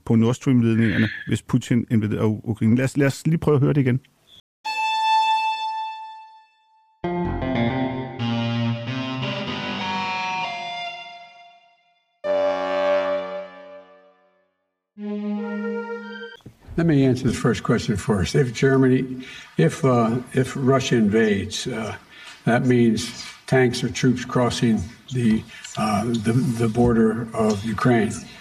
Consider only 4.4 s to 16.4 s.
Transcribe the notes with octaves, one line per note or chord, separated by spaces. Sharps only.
A5
F3
F1
C3
A#2
C3
A#2
C3
G3 G#3
G2 B3
F#5 A#5
F5
F#2 D5
G#3
A#4
G6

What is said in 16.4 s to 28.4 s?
Let me answer the first question first. If Germany, if uh, if Russia invades, uh, that means tanks or troops crossing the uh, the, the border of Ukraine